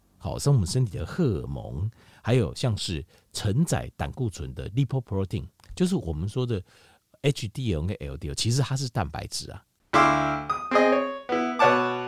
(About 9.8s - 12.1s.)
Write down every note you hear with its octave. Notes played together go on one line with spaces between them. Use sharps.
D2 E4 F5 C6 D6 E6
D#6
C4 G#4 D#5
C#5
B3 E4
B2 B4 C#5 F#5 A5 D6